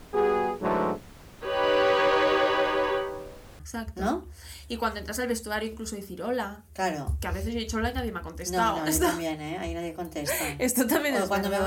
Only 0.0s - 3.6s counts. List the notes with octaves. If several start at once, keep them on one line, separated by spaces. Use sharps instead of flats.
G3 B3 F#4 G#4
G#2 D3 E3 F#3 A3
D#4 G4 B4 C#5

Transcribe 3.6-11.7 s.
Exacto. ¿No? Y cuando entras al vestuario, incluso decir hola. Claro. Que a veces yo he dicho hola y nadie me ha contestado. No, no, yo también, ¿eh? Ahí nadie contesta. esto también O es cuando me verdad.